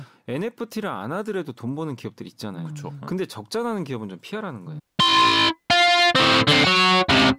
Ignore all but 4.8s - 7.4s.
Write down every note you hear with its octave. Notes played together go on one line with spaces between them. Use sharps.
E4 C6
F4
A2 C4
D3 C4
F#4 C#5
C#2 C3